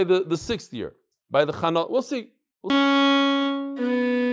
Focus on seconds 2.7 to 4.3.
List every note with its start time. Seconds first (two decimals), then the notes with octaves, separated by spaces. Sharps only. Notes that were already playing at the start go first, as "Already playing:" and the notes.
Already playing: C#4
3.78 B3